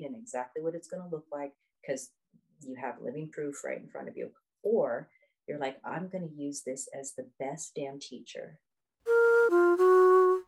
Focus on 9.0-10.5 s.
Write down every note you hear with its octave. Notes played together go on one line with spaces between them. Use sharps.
A#4
F4
F#4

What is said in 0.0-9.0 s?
and exactly what it's going to look like because you have living proof right in front of you. Or you're like, I'm going to use this as the best damn teacher,